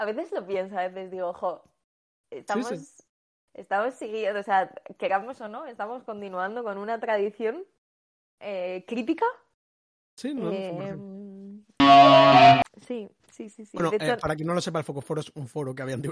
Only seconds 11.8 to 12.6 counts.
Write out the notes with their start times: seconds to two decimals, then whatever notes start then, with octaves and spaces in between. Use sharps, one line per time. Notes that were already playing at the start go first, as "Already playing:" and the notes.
Already playing: C#3
11.88 F5
12.04 D#5
12.11 E5
12.33 C3 F#5
12.40 F5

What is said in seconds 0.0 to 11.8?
A veces lo pienso, a veces digo, ojo, estamos, sí. estamos siguiendo, o sea, queramos o no, estamos continuando con una tradición eh, crítica. Sí, no, Eh, 100%.